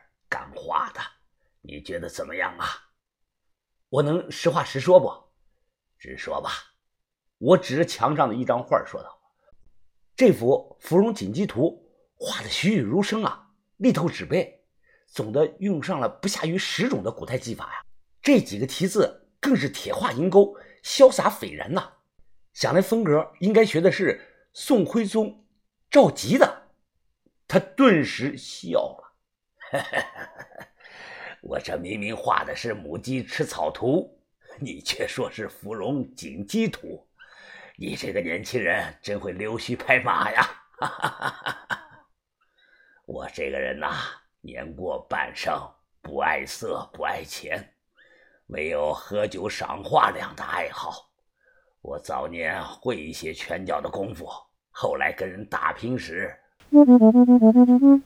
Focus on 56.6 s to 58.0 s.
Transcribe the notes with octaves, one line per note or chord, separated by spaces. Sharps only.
D4
B3
A3
B3
B3
A3
B3
B3
C#4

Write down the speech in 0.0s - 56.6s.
干画的，你觉得怎么样啊？我能实话实说不？直说吧。我指着墙上的一张画说道：“这幅《芙蓉锦鸡图》画的栩栩如生啊，力透纸背，总的用上了不下于十种的古代技法呀。这几个题字更是铁画银钩，潇洒斐然呐。想来风格应该学的是宋徽宗赵佶的。”他顿时笑了。我这明明画的是母鸡吃草图，你却说是芙蓉锦鸡图，你这个年轻人真会溜须拍马呀！我这个人呐，年过半生，不爱色，不爱钱，没有喝酒赏画两大爱好。我早年会一些拳脚的功夫，后来跟人打拼时